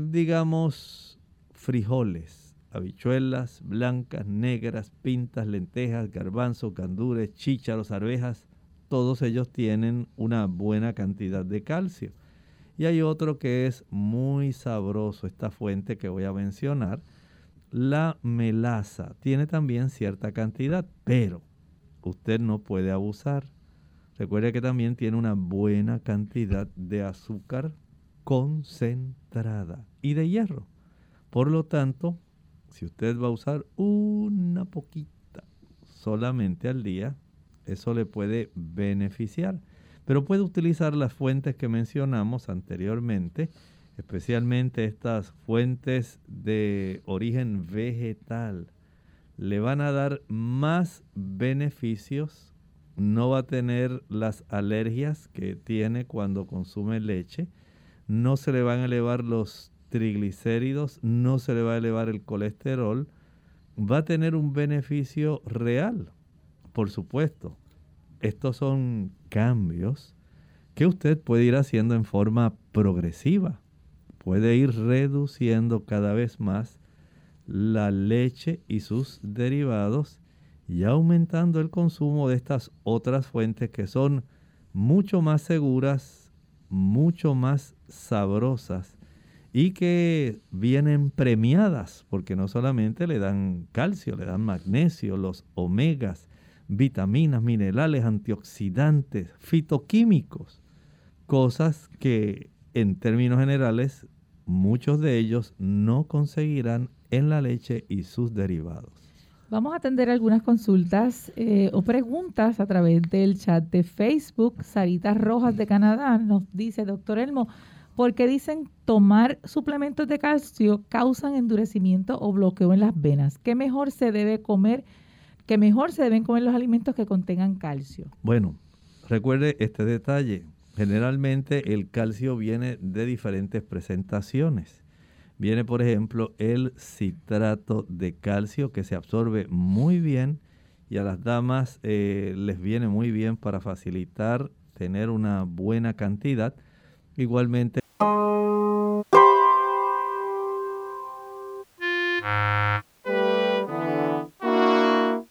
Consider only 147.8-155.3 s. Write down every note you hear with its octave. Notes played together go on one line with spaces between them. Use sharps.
G#3 D#5
G4 C5 B5
F4
G#2
G3 A3 G4 B4
D3 E3 B3
A#3 D4 E4 F#4